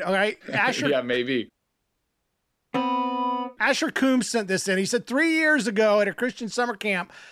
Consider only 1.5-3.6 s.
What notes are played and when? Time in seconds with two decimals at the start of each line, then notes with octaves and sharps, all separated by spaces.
2.74 B3 C4 B5